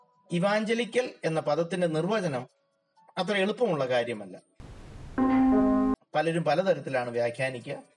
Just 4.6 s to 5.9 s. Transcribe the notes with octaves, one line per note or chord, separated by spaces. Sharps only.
C4
G#3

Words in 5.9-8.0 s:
പലരും പലതരത്തിലാണ് വ്യാഖ്യാനിക്കുക.